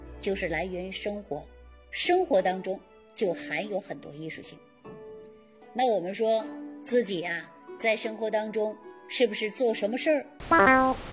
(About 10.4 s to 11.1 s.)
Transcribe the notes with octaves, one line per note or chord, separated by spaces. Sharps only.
E4
G3
C4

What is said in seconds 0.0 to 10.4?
就是来源于生活，生活当中就含有很多艺术性。那我们说自己啊，在生活当中是不是做什么事儿